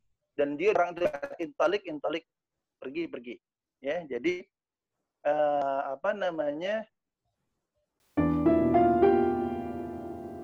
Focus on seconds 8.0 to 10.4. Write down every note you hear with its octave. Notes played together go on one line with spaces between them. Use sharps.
E2 D4 D5
E4 E5
B2
F4 F5
G4 G5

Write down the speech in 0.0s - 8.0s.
dan dia orang itu intalik intalik pergi pergi ya jadi uh, apa namanya